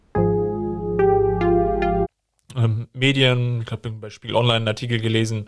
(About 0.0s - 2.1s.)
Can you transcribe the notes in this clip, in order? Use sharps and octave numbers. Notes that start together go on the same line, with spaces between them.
G#1 G#2 F3 G#4
G4
F4
F4